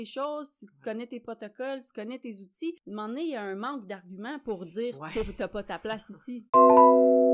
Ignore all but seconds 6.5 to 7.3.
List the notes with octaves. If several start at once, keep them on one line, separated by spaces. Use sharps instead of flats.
C4 F#4 B4 E5 C6
A5
B5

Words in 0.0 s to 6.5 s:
choses, tu connais tes protocoles, tu connais tes outils. À un moment donné, il y a un manque d'arguments pour dire que t'as pas ta place ici.